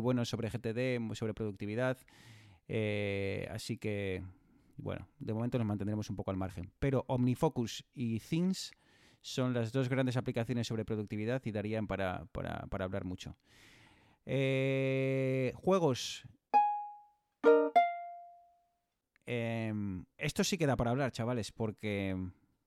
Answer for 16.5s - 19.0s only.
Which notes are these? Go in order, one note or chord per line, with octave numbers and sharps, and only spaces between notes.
G#5
D4 A#4 D#5
F5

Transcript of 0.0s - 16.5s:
buenos sobre GTD, sobre productividad. Eh, así que, bueno, de momento nos mantendremos un poco al margen. Pero OmniFocus y Things son las dos grandes aplicaciones sobre productividad y darían para, para, para hablar mucho. Eh, juegos.